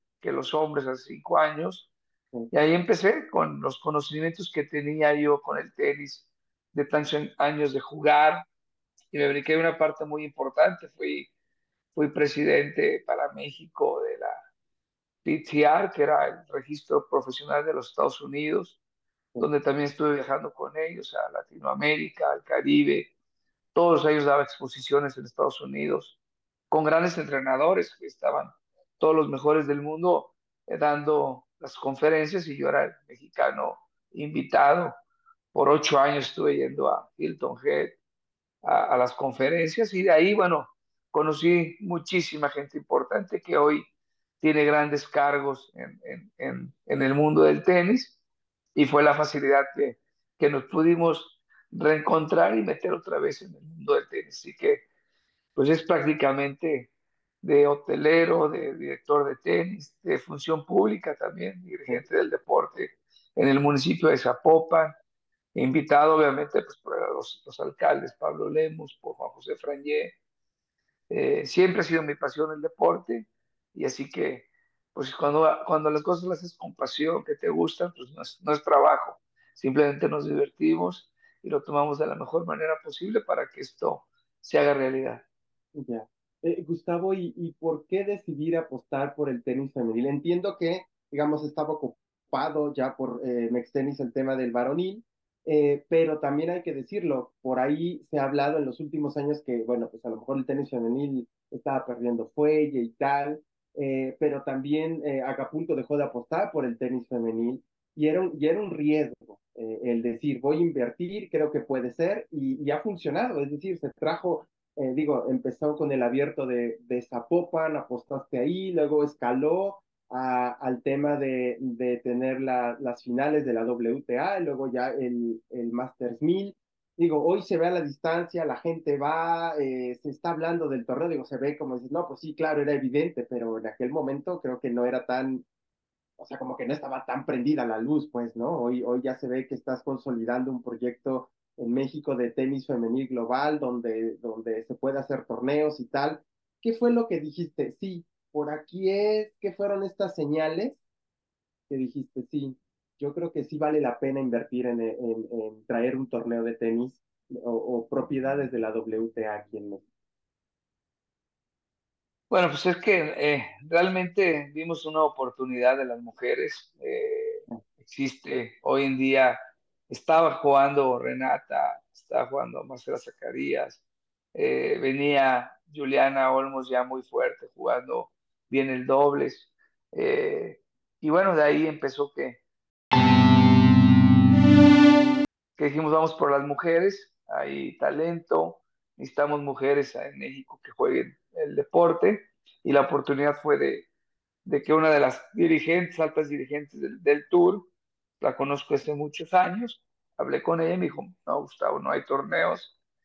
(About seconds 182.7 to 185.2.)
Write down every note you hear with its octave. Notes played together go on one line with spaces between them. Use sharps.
G2 B2 C4 G4 A5
D4